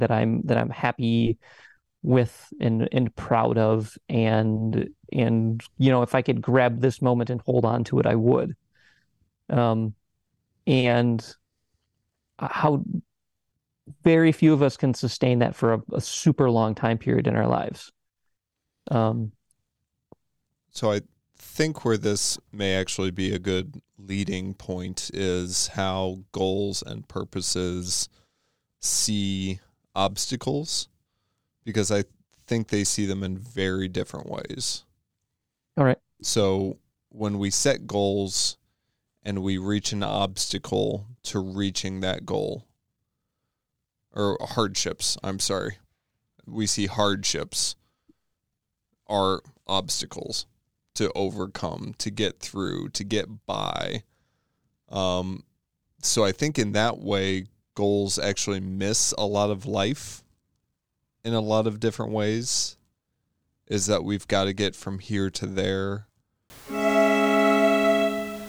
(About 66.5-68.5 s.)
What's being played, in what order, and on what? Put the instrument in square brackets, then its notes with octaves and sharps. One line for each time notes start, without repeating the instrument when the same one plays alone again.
[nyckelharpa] G#3 C#4 [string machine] E5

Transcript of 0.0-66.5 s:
that i'm that i'm happy with and and proud of. And and you know if i could grab this moment and hold on to it i would um and how very few of us can sustain that for a, a super long time period in our lives um So I think where this may actually be a good leading point is how goals and purposes see obstacles because I think they see them in very different ways. All right So when we set goals and we reach an obstacle to reaching that goal, or hardships, I'm sorry, we see hardships are obstacles to overcome, to get through, to get by. Um, so I think in that way, goals actually miss a lot of life in a lot of different ways. Is that we've got to get from here to there.